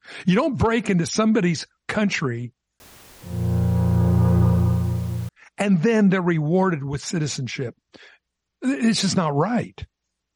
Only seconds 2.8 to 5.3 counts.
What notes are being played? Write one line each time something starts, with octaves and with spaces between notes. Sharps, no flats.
F2 A#2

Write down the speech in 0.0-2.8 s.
You don't break into somebody's country